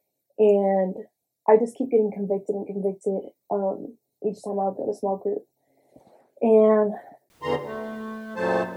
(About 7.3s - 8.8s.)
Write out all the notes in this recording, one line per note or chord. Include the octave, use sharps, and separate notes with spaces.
E2 B2 D3 E3 A#5 C6
A3
F#2 A#2 F#3 A3 C5 A5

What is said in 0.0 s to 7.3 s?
and I just keep getting convicted and convicted um, each time I would go to a small group. And